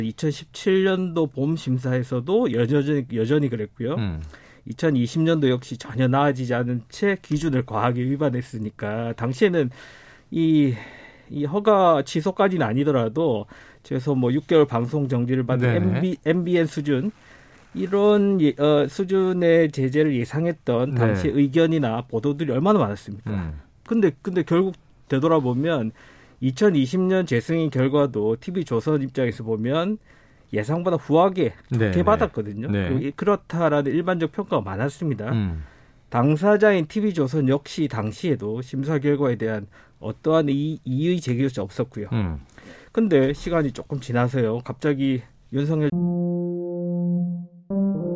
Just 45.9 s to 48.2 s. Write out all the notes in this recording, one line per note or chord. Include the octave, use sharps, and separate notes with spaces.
F3
G3
D#3
F3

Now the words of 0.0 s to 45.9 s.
2017년도 봄 심사에서도 여전히 여전히 그랬고요. 음. 2020년도 역시 전혀 나아지지 않은 채 기준을 과하게 위반했으니까 당시에는 이, 이 허가 취소까지는 아니더라도 최소 뭐 6개월 방송 정지를 받은 네네. MB, MBN 수준 이런 예, 어, 수준의 제재를 예상했던 당시 네. 의견이나 보도들이 얼마나 많았습니까? 음. 근데 근데 결국 되돌아보면 2020년 재승인 결과도 TV 조선 입장에서 보면 예상보다 후하게 좋게 네, 네. 받았거든요. 네. 이- 그렇다라는 일반적 평가가 많았습니다. 음. 당사자인 TV조선 역시 당시에도 심사 결과에 대한 어떠한 이, 이의 제기조차 없었고요. 음. 근데 시간이 조금 지나서요. 갑자기 윤석열